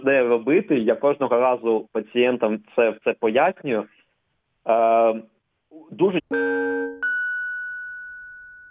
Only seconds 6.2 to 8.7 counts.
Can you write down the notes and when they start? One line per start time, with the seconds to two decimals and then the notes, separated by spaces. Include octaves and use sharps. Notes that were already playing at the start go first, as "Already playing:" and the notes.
6.31 C#4 A#4 G6
7.03 F#6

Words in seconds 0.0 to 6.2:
нею робити. Я кожного разу пацієнтам це це пояснюю. Е, Дуже